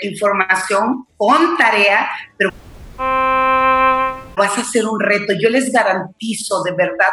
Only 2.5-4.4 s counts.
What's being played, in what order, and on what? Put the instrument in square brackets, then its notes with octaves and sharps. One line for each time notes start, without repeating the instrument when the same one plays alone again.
[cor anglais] C4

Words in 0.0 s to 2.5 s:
información, con tarea, pero